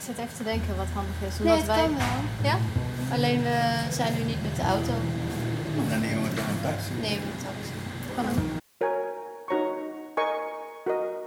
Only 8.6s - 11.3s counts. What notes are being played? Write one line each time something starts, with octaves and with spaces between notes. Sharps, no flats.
F#4 A#4 C#5 G#5
D#4 F#4 C#5 A#5 C#6
A#4 D#5 G#5 C#6
F#4 A#4 D#5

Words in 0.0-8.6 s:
zit even te denken wat handig is. Nee, Omdat het wij... kan wel. Ja? Alleen we zijn nu niet met de auto. Dan nemen we toch een taxi. Nee, met de taxi. Kan?